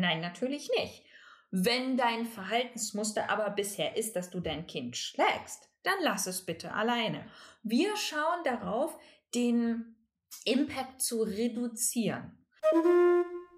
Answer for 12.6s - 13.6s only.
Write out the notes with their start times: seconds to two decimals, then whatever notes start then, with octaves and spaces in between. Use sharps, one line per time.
12.63 D#5
12.73 E4
12.83 F4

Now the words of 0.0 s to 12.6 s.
Nein, natürlich nicht. Wenn dein Verhaltensmuster aber bisher ist, dass du dein Kind schlägst, dann lass es bitte alleine. Wir schauen darauf, den Impact zu reduzieren.